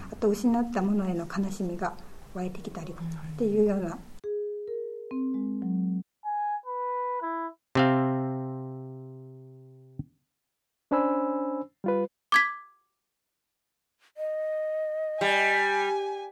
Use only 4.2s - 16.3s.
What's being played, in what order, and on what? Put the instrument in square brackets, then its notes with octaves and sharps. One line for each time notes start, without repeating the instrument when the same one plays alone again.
[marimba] G#4
A#4
C4
G#3
F#3
[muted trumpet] G#5
B4
E4
[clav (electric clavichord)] C3 C4 F5
[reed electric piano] C#4 D4 C5 G#5 B5 E6
G3 F4 B4
[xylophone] D6 G#6 B6
[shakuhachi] D#5
[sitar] G3 [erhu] G#5